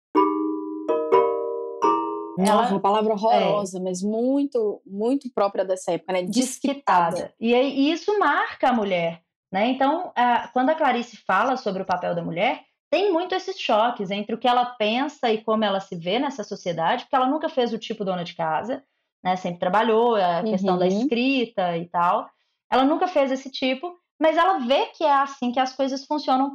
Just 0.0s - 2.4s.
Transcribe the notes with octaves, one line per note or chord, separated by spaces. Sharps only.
D#4 G4 G#4 B5
F4 A#4 D#5
G4 A#4 D5 F5 B5
E4 G#4 A#5 C6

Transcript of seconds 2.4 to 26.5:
Nossa, ela, uma palavra horrorosa, é, mas muito, muito própria dessa época, né? Desquitada. E, e isso marca a mulher. Né? Então, a, quando a Clarice fala sobre o papel da mulher, tem muito esses choques entre o que ela pensa e como ela se vê nessa sociedade, porque ela nunca fez o tipo dona de casa, né? Sempre trabalhou, a uhum. questão da uhum. escrita e tal. Ela nunca fez esse tipo, mas ela vê que é assim que as coisas funcionam